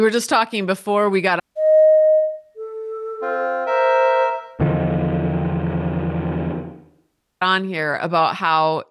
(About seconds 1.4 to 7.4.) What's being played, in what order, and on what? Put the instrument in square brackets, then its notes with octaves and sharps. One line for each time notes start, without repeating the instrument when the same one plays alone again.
[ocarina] D#5
[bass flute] A4
[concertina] C4 F4
[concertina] A#4 E5 [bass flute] C5
[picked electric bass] E2 D3 D#3 F3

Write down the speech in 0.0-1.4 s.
were just talking before we got